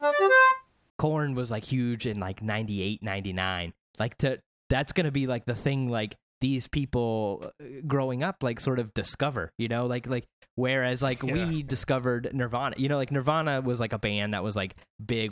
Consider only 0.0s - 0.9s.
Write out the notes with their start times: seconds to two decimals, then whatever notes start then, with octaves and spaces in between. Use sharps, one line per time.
0.03 D4
0.11 D5
0.20 G4
0.29 C5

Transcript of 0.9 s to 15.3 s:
Korn was like huge in like 98, 99. Like to that's gonna be like the thing like these people uh, growing up like sort of discover, you know, like like whereas like Yeah. we discovered Nirvana, you know, like Nirvana was like a band that was like big